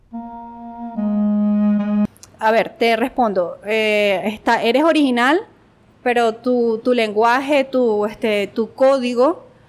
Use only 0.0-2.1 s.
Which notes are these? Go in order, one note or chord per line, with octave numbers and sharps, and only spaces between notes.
A#3
G#3
G#3